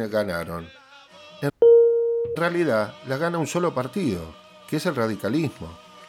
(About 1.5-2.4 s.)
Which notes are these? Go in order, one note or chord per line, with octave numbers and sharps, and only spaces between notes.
A#4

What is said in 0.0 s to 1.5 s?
ganaron, en